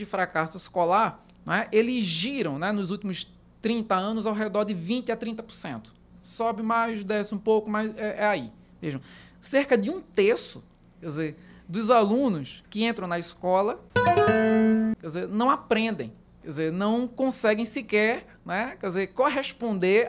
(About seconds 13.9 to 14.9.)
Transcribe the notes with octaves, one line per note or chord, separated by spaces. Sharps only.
B4
F4
G#4
A3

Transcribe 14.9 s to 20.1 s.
quer dizer, não aprendem, quer dizer, não conseguem sequer né, quer dizer, corresponder